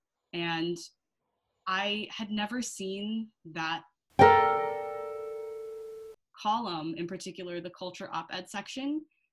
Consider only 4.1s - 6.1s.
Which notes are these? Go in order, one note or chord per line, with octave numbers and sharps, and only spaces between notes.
A4 A#4 D5 F5 G5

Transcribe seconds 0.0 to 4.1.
And I had never seen that